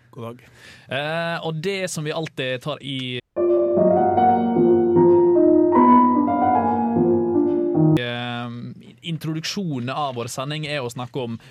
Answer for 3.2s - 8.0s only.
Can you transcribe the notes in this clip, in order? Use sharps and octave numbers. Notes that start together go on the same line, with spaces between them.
F4 D5
D5
F#3 D#5
F5
F#5
A#3 F#5
F3
F3 A#5
D#4
A#5
B3 B5
D4
F5
F#5
A#3 G#5
F3
D4
D#3